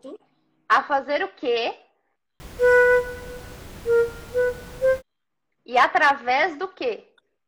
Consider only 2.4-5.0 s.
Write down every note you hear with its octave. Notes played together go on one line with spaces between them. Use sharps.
B4
A#4
B4
C5